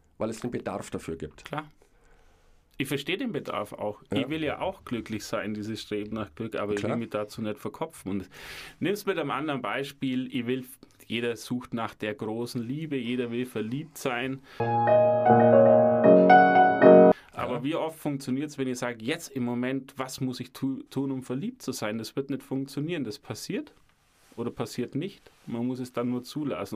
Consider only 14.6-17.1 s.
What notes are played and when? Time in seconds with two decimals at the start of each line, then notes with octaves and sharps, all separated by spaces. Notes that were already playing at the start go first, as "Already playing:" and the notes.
Already playing: A#2 A#3 G#5
14.87 D#5
15.26 A#2 A#3 F#5
15.40 D#5
15.53 C#5
15.65 D#5
16.04 C#3 F#3 A#3 D#5
16.30 F#5
16.55 F#5
16.81 C#3 F#3 A#3 D#5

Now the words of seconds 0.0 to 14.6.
weil es den Bedarf dafür gibt. Klar. Ich verstehe den Bedarf auch. Ja. Ich will ja auch glücklich sein, dieses Streben nach Glück, aber Klar. ich will mich dazu nicht verkopfen. Und nimm es mit einem anderen Beispiel. Ich will, jeder sucht nach der großen Liebe, jeder will verliebt sein.